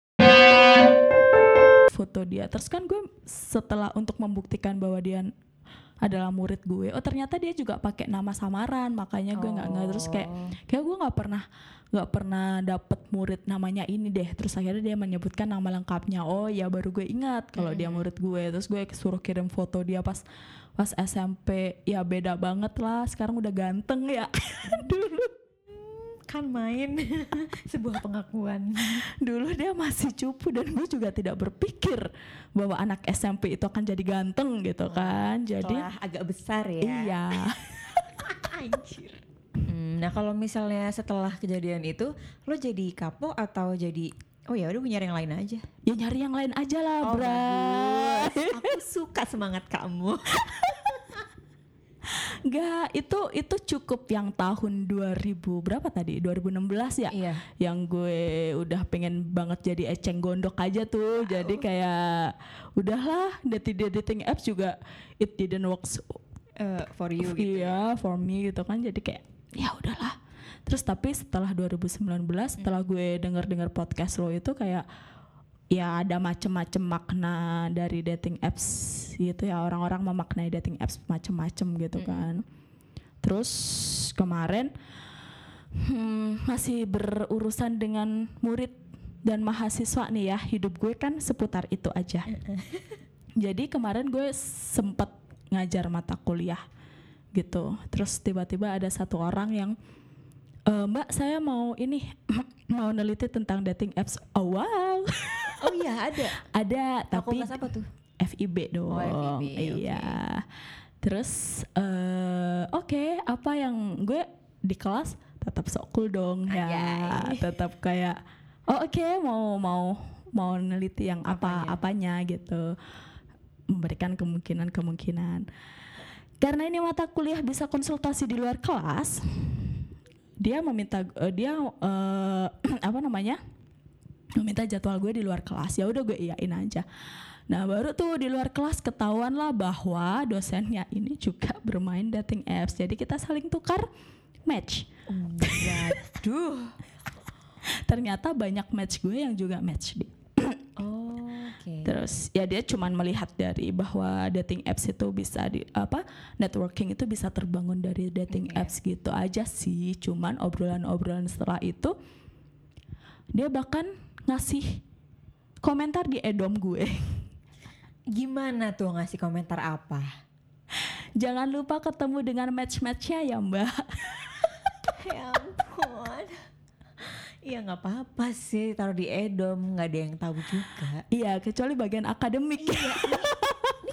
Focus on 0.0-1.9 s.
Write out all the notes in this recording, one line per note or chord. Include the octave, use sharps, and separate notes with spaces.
B3 C5
C5
D5
C5
A4
C5